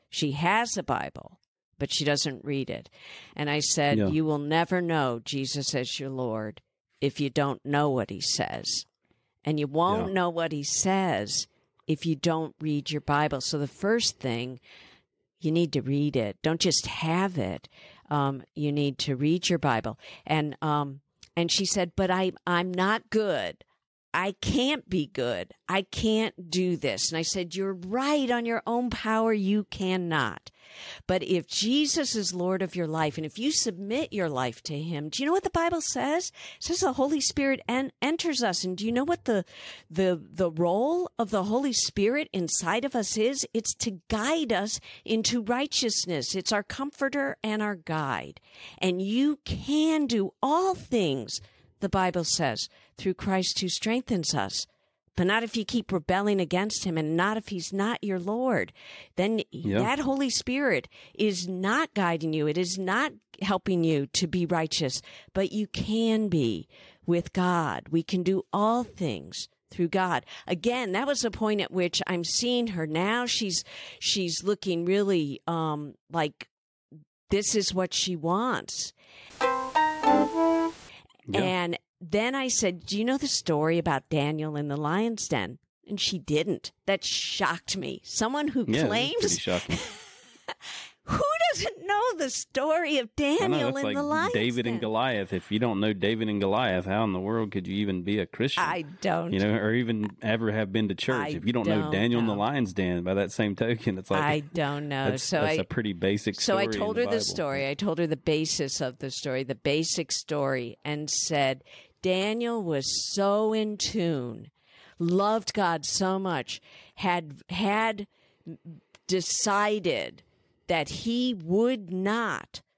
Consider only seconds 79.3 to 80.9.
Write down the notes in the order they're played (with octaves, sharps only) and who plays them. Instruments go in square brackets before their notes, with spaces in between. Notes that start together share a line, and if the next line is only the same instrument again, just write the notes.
[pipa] C4 B4 C5
D#4 A#5
[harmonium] G#2 C4 D4 [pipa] A4 A5
[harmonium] E4